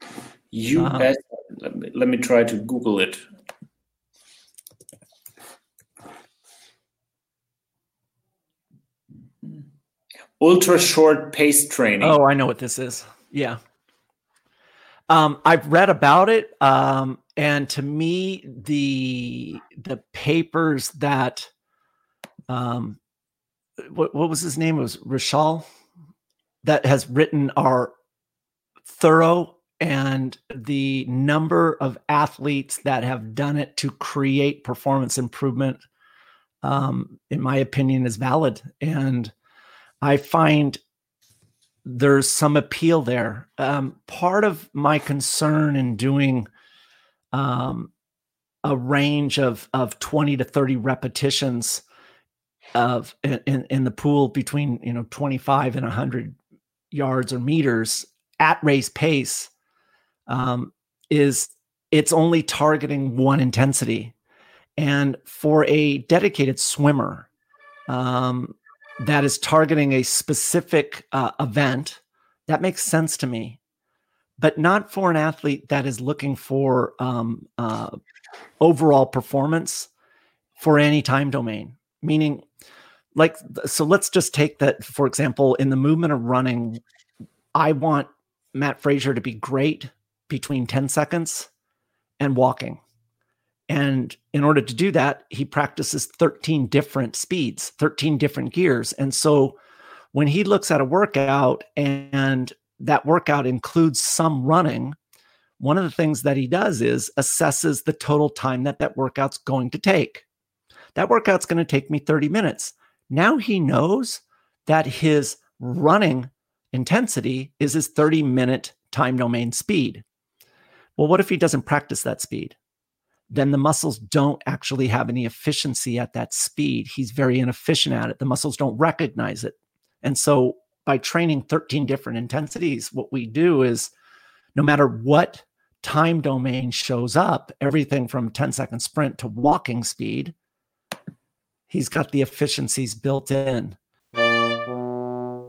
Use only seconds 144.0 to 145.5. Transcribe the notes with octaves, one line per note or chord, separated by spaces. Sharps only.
A#2 D5
B2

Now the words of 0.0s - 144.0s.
US. Uh, let, me, let me try to Google it. ultra short pace training. Oh, I know what this is. Yeah. Um, I've read about it. Um, and to me, the the papers that um what, what was his name? It was Rushall that has written are thorough and the number of athletes that have done it to create performance improvement um, in my opinion is valid and I find there's some appeal there. Um, part of my concern in doing um, a range of of 20 to 30 repetitions of in, in the pool between you know 25 and 100 yards or meters at race pace um, is it's only targeting one intensity. And for a dedicated swimmer um, that is targeting a specific uh, event, that makes sense to me. But not for an athlete that is looking for um, uh, overall performance for any time domain. Meaning, like, so let's just take that, for example, in the movement of running, I want Matt Fraser to be great between 10 seconds and walking. And in order to do that, he practices 13 different speeds, 13 different gears. And so when he looks at a workout and that workout includes some running, one of the things that he does is assesses the total time that that workout's going to take. That workout's going to take me 30 minutes. Now he knows that his running intensity is his 30 minute time domain speed. Well, what if he doesn't practice that speed? Then the muscles don't actually have any efficiency at that speed. He's very inefficient at it. The muscles don't recognize it. And so by training 13 different intensities, what we do is no matter what time domain shows up, everything from 10 second sprint to walking speed, he's got the efficiencies built in.